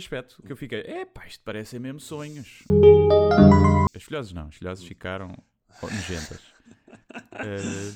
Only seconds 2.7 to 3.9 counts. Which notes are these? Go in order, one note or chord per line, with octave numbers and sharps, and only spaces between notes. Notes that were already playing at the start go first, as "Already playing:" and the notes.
Already playing: F2 D#3 G3 G#4
G#4
D#5
F5
F2 D3 G3 D#5
B5
C6